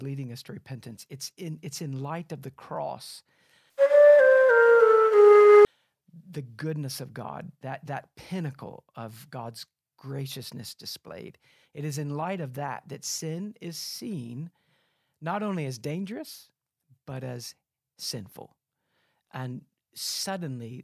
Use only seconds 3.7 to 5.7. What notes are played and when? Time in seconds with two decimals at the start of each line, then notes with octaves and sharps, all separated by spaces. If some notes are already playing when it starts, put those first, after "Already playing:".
3.79 C#5
3.89 D5
4.20 C5
4.50 A#4
4.81 A4
5.10 A4
5.13 G#4